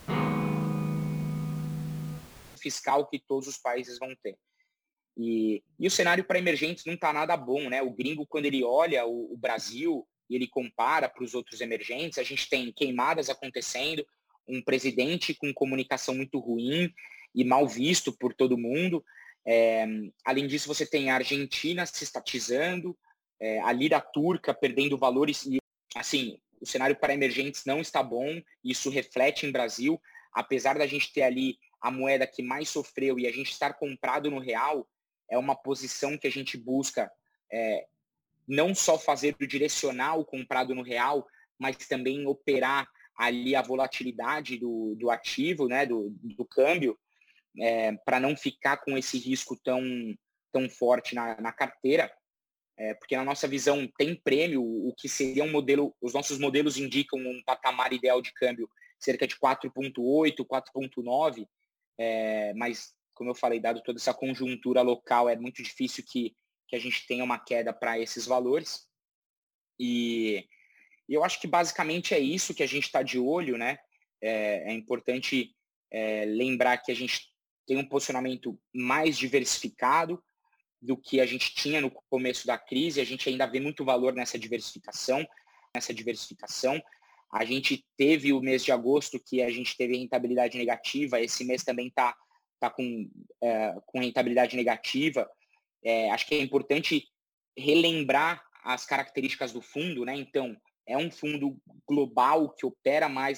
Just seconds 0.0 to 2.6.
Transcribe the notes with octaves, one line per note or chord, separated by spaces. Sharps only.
D#2 F#3 G#3 A#3 B3